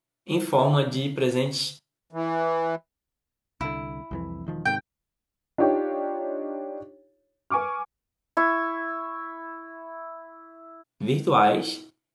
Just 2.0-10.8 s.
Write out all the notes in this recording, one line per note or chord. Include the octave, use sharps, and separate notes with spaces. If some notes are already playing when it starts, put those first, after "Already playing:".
E3
C2 D3 E4
C2 F2 E3
E1 D#3 F3
G#2 C3 D#3 G5
D4 D#4 F4 G4 C#5
B4 G#5 C#6 D6 F6
E4 C#6